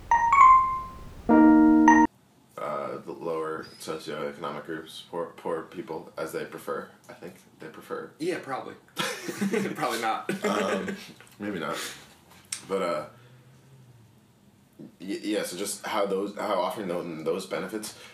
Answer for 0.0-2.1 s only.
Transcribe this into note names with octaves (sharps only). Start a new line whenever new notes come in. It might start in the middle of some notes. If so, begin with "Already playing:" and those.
A#5
C#6
C6
A#3 D#4 A#4
A#5